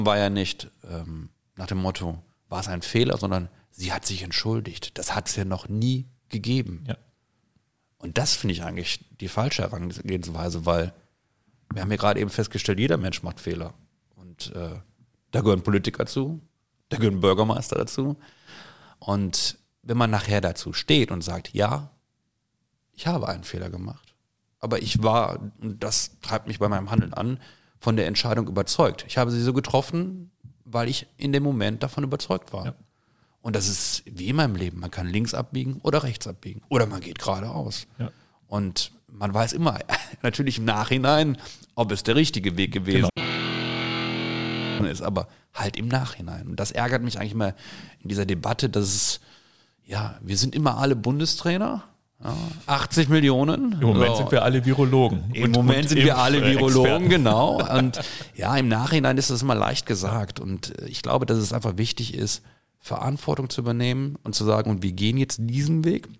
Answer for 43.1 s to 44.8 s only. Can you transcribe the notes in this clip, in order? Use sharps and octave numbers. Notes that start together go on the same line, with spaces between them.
B2 E3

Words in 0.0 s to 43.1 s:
war ja nicht ähm, nach dem Motto, war es ein Fehler, sondern sie hat sich entschuldigt. Das hat es ja noch nie gegeben. Ja. Und das finde ich eigentlich die falsche Herangehensweise, weil wir haben ja gerade eben festgestellt, jeder Mensch macht Fehler. Und äh, da gehören Politiker zu, da gehören Bürgermeister dazu. Und wenn man nachher dazu steht und sagt, ja, ich habe einen Fehler gemacht, aber ich war, und das treibt mich bei meinem Handeln an, von der Entscheidung überzeugt. Ich habe sie so getroffen, weil ich in dem Moment davon überzeugt war. Ja. Und das ist wie immer im Leben. Man kann links abbiegen oder rechts abbiegen. Oder man geht geradeaus. Ja. Und man weiß immer, natürlich im Nachhinein, ob es der richtige Weg gewesen